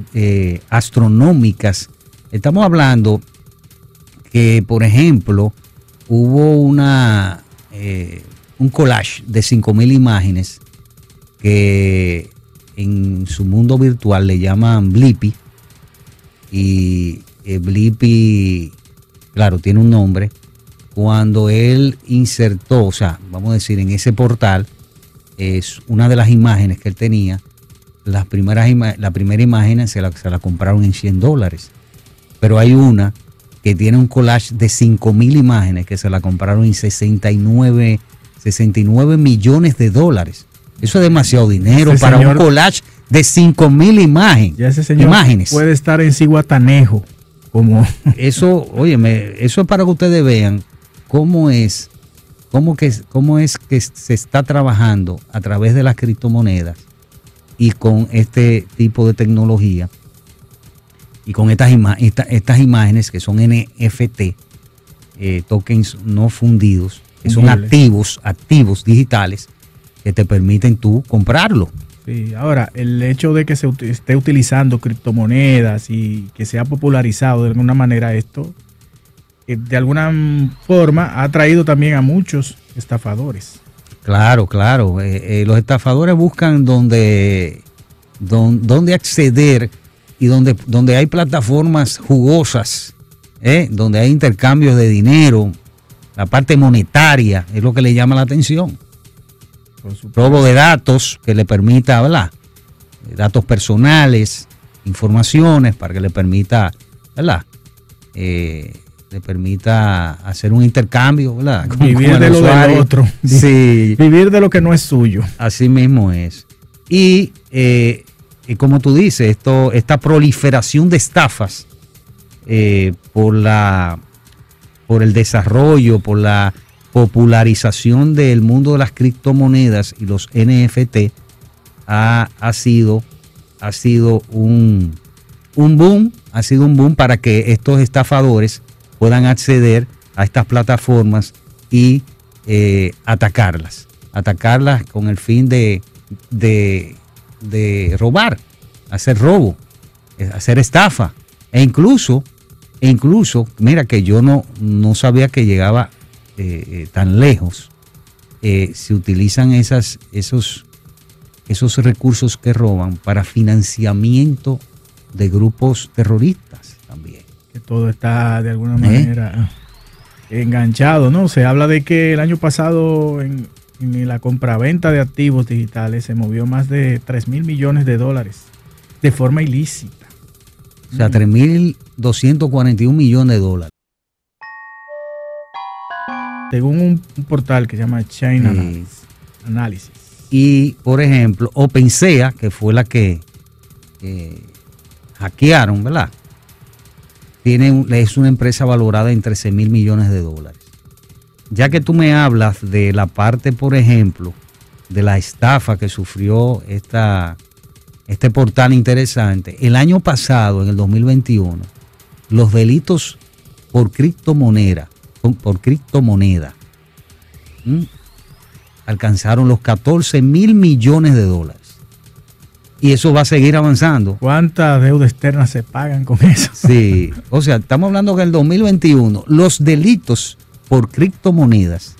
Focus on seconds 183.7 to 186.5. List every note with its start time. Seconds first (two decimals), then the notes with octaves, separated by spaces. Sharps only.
184.41 A5 C#6 A#6
184.88 D5
185.54 G5 A#5 B5 C#6
185.90 F5 C6 F#6 G#6
186.08 B3 G5 G#5 C#6 D6 D7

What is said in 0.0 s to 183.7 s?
astronómicas. Estamos hablando que, por ejemplo, hubo una eh, un collage de 5.000 imágenes que en su mundo virtual le llaman Blippi. Y eh, Blippi, claro, tiene un nombre. Cuando él insertó, o sea, vamos a decir, en ese portal, es una de las imágenes que él tenía, las primeras la primera imagen se la, se la compraron en 100 dólares. Pero hay una que tiene un collage de 5 mil imágenes que se la compraron en 69, 69 millones de dólares. Eso es demasiado dinero Ese para señor- un collage de 5 mil imágenes. Ya ese señor imágenes. puede estar en Ciguatanejo, como Eso, óyeme, eso es para que ustedes vean cómo es, cómo que, cómo es que se está trabajando a través de las criptomonedas y con este tipo de tecnología y con estas, esta- estas imágenes que son NFT, eh, tokens no fundidos, que son activos, activos digitales, que te permiten tú comprarlo. Sí, ahora, el hecho de que se esté utilizando criptomonedas y que se ha popularizado de alguna manera esto, eh, de alguna forma ha traído también a muchos estafadores. Claro, claro. eh, eh, los estafadores buscan donde, don- donde acceder y donde, donde hay plataformas jugosas, ¿eh? donde hay intercambios de dinero, la parte monetaria es lo que le llama la atención. Robo de datos que le permita hablar, datos personales, informaciones para que le permita, ¿verdad? Eh, le permita hacer un intercambio, ¿verdad? Con- Vivir con de lo del otro. Sí, Vivir de lo que no es suyo. Así mismo es. Y, eh, y como tú dices, esto, esta proliferación de estafas eh, por la por el desarrollo, por la popularización del mundo de las criptomonedas y los NFT ha, sido, ha sido un, un boom, ha sido un boom para que estos estafadores puedan acceder a estas plataformas y eh, atacarlas, atacarlas con el fin de, de robar, hacer robo, eh, hacer estafa, e incluso, e incluso, mira que yo no, no sabía que llegaba eh, eh, tan lejos, eh, se utilizan esas, esos, esos recursos que roban para financiamiento de grupos terroristas también. Que todo está de alguna manera enganchado, ¿no? Se habla de que el año pasado en, en la compraventa de activos digitales se movió más de 3 mil millones de dólares de forma ilícita. O sea, 3.241 millones de dólares.